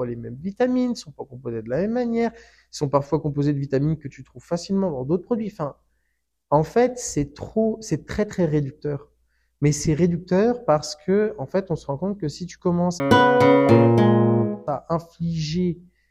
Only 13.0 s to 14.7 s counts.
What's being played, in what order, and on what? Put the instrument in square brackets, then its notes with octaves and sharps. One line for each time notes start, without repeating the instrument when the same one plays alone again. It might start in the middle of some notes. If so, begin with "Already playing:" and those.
Already playing: [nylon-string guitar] C#3
B3 B4
C#3
A#2
G#3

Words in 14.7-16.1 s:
à infliger